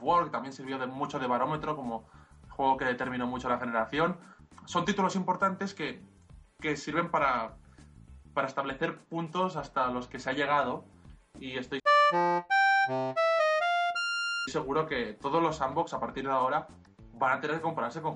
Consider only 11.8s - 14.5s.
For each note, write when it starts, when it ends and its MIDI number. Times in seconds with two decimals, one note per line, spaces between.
11.86 12.10 74
12.12 12.38 53
12.50 12.84 79
12.88 13.10 48
13.16 13.39 76
13.39 13.59 75
13.61 13.90 77
13.95 14.45 89